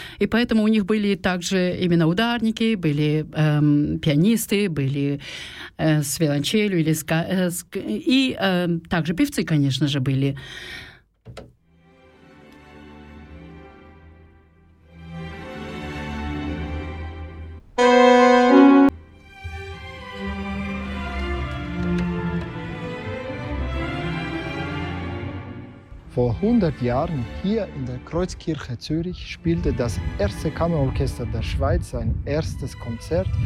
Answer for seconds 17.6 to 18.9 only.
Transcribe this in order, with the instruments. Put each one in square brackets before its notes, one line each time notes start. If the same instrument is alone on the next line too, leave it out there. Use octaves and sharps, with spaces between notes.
[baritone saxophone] B3 [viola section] C5
[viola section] C5
C#4 F#4